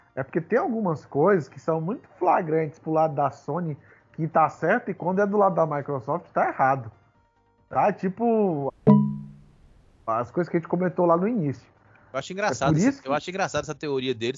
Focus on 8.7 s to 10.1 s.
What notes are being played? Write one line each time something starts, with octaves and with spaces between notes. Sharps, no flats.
D3 G#3 B5